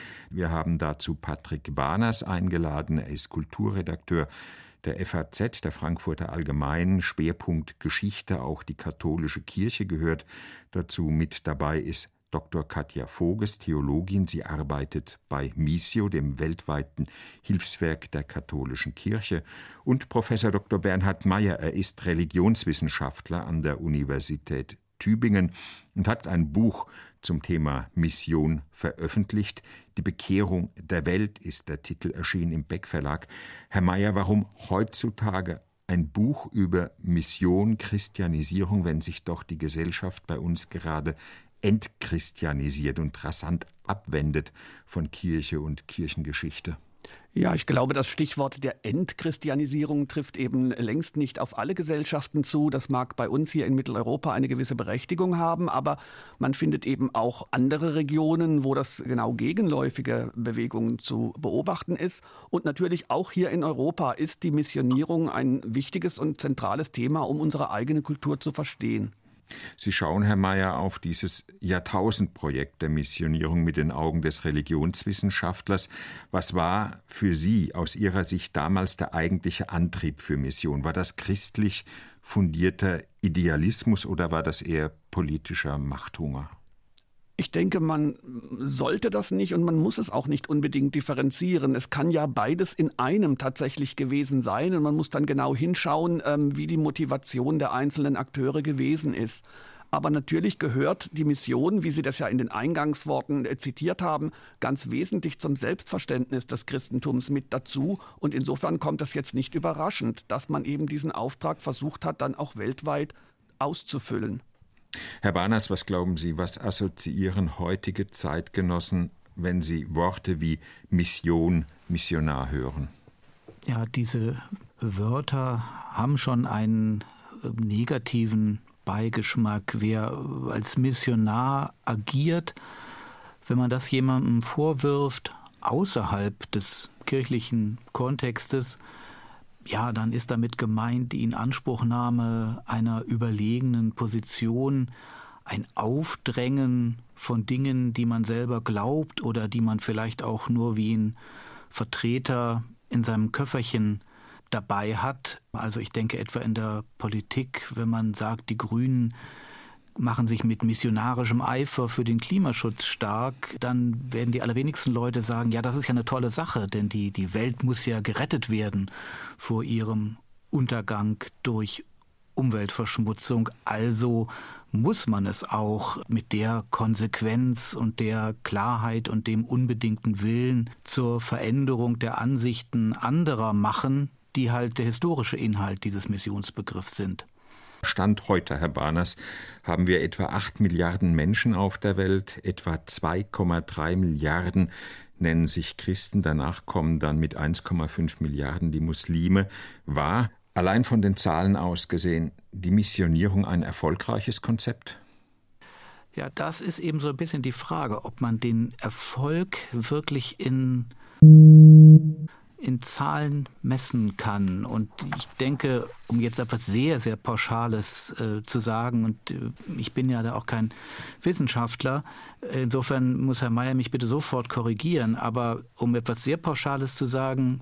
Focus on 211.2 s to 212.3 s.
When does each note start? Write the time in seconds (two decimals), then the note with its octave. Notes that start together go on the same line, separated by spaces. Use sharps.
211.22 D#3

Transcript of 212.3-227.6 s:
in Zahlen messen kann. Und ich denke, um jetzt etwas sehr, sehr Pauschales äh, zu sagen, und äh, ich bin ja da auch kein Wissenschaftler, insofern muss Herr Mayer mich bitte sofort korrigieren, aber um etwas sehr Pauschales zu sagen,